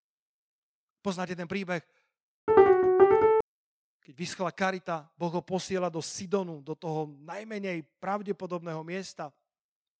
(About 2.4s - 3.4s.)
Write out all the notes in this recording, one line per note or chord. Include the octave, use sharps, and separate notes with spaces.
A4
G4
F#4
F#4
G4
A4
A4